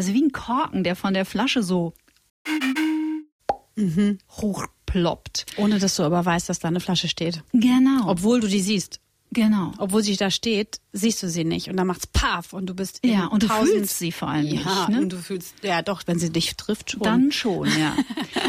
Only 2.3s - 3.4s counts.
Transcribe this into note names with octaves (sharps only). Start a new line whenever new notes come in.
D#4
C4
D#4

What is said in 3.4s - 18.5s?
mhm. hochploppt. Ohne dass du aber weißt, dass da eine Flasche steht. Genau. Obwohl du die siehst. Genau. Obwohl sie da steht, siehst du sie nicht und dann macht's paff und du bist ja und du fühlst sie vor allem ja, nicht. Ne? Und du fühlst ja doch, wenn sie dich trifft schon. Dann schon, ja.